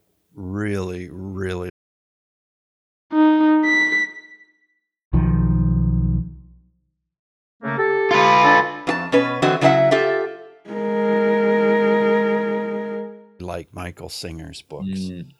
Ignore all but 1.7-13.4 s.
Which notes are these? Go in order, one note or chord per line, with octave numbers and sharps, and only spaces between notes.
D#4
B6
B1 D#3 F3
C#3 A3 A#3
G4 A4
F4 B4
D4 A4
F2 F4 A5
B2 C#4 B4
D3 E3 F#3 C4 F#4 D#5
C#3 F#3 E4 G4 E5 F#5
F4 G4 A4 E5
G#3 A#4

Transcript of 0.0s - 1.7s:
really, really